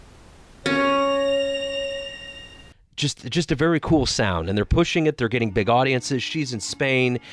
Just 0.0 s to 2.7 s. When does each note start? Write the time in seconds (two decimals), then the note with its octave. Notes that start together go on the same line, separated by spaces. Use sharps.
0.66 C#4 C#5 A#6 F7